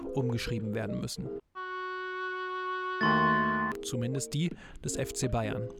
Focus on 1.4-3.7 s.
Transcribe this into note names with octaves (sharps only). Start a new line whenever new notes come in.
F#4
D#2 D#3 A3 C6 A6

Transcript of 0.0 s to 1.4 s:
umgeschrieben werden müssen.